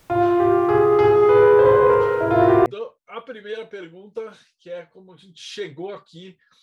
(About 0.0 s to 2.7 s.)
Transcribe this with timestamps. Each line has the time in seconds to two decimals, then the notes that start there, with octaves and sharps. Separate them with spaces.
0.10 F4
0.40 G4
0.69 G#4
0.99 G#4
1.29 B4
1.59 C5
1.65 B4
1.73 C5
1.89 A#4
2.20 E4
2.31 F4
2.39 F#4
2.48 G4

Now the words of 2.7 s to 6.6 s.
Então, a primeira pergunta, que é como a gente chegou aqui.